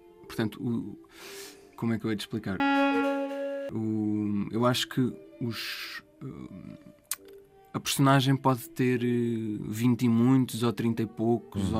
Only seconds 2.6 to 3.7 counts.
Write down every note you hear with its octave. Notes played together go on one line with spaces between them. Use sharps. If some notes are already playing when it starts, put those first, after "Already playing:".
Already playing: C#4
C#5
A#4
C#5
C#5